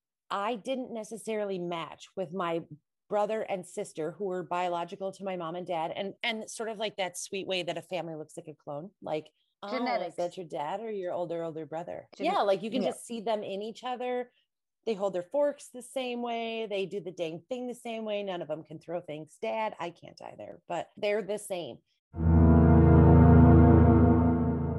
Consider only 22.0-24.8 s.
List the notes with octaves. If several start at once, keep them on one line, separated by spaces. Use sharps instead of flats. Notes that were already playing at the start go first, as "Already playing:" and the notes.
E2 A2 C#3 A#3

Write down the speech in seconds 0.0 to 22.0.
I didn't necessarily match with my brother and sister who were biological to my mom and dad and and sort of like that sweet way that a family looks like a clone like genetics oh, is that your dad or your older older brother? Gen- yeah like you can yeah. just see them in each other. They hold their forks the same way. They do the dang thing the same way. None of them can throw things. Dad i can't either but they're the same.